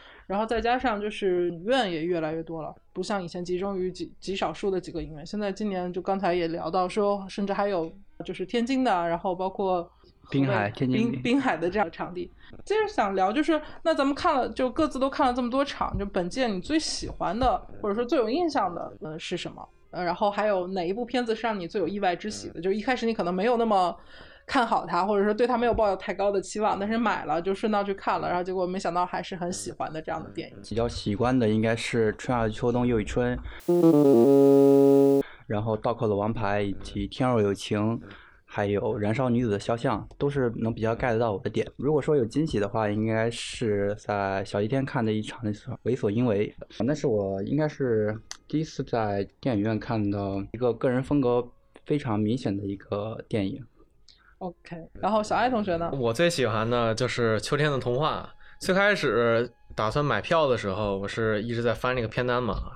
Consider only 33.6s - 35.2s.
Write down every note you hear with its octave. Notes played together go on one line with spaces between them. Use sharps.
F3
E3
D3
C#3
A#2
C#3